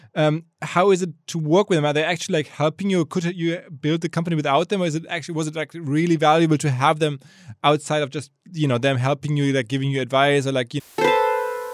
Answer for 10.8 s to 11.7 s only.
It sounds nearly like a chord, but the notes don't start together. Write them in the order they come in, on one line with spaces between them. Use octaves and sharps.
A4 C5 B4 A5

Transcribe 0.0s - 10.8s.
um, how is it to work with them? Are they actually like helping you? Could you build the company without them, or is it actually was it like really valuable to have them outside of just you know them helping you, like giving you advice or like you